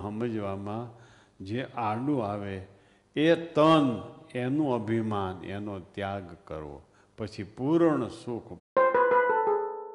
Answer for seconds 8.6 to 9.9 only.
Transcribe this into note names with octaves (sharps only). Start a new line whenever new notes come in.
C5
B4
B4
A4
G#4